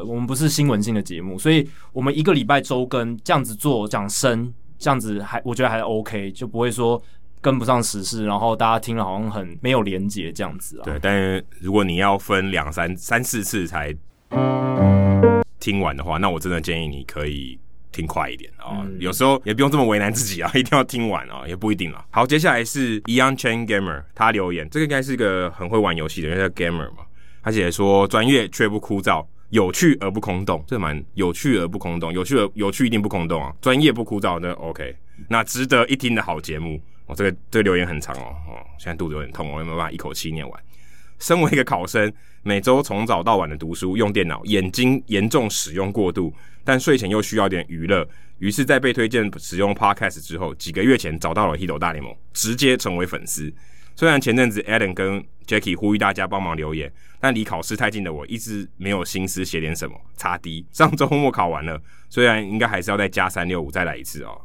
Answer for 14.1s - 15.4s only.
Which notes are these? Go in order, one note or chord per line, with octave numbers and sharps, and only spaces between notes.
C3 D4
G2 D4
A#3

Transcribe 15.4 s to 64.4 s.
听完的话，那我真的建议你可以听快一点啊。嗯、有时候也不用这么为难自己啊， 一定要听完啊，也不一定啊。好，接下来是 Eon Chain Gamer，他留言，这个应该是一个很会玩游戏的人，因为叫 Gamer 嘛。他写说：“专业却不枯燥，有趣而不空洞，这蛮有趣而不空洞，有趣而有趣一定不空洞啊！专业不枯燥，那 OK，那值得一听的好节目。哦，这个这个留言很长哦，哦，现在肚子有点痛，我有没有办法一口气念完？身为一个考生，每周从早到晚的读书，用电脑，眼睛严重使用过度，但睡前又需要点娱乐，于是，在被推荐使用 Podcast 之后，几个月前找到了 Hito 大联盟，直接成为粉丝。” 虽然前阵子 Adam 跟 Jacky 呼吁大家帮忙留言，但离考试太近的我一直没有心思写点什么。差 D，上周末考完了，虽然应该还是要再加三六五再来一次哦。